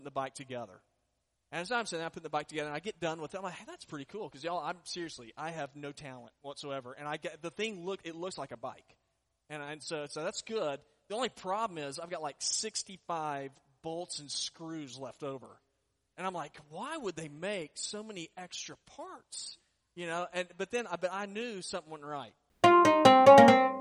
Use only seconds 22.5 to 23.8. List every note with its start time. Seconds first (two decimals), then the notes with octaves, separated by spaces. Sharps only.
22.64 F4
22.85 D#4
23.05 C4
23.26 C#4
23.38 A#3
23.48 C4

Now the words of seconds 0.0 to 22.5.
the bike together. And as I'm saying, I put the bike together, and I get done with it. I'm like, hey, that's pretty cool, because y'all, I'm seriously, I have no talent whatsoever. And I get, the thing look, it looks like a bike. And, and so, so that's good. The only problem is I've got like 65 bolts and screws left over. And I'm like, why would they make so many extra parts? You know, and, but then, I, but I knew something wasn't right.